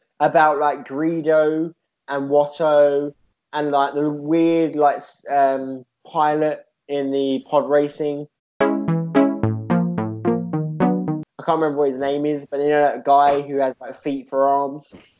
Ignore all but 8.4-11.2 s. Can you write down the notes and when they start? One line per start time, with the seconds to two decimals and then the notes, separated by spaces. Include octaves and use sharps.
8.61 G#3 C#4 E4
8.88 E3
9.15 G#3 C#4 E4
9.43 A2
9.70 F3 A#3
9.98 A2
10.25 F3 A#3
10.53 D#3
10.80 F#3 B3 D4
11.08 D#3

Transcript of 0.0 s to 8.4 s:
about like Greedo and Watto and like the weird like um, pilot in the pod racing.